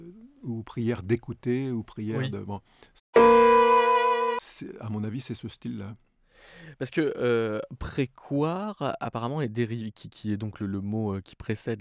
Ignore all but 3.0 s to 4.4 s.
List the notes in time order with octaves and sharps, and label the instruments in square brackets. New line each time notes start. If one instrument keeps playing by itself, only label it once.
[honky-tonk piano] A#3 [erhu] B4